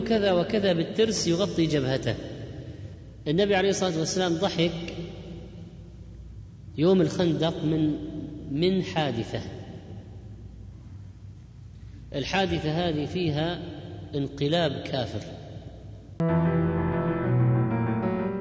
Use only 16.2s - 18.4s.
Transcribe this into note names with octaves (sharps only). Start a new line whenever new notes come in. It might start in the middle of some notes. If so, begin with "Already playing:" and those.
Already playing: E3
F2
C3
F1
F1
F2
E3
B2 F#3
A2
A2
A#2 A#3
A2
F#3
G3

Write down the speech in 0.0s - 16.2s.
كذا وكذا بالترس يغطي جبهته. النبي عليه الصلاة والسلام ضحك يوم الخندق من من حادثة. الحادثة هذه فيها انقلاب كافر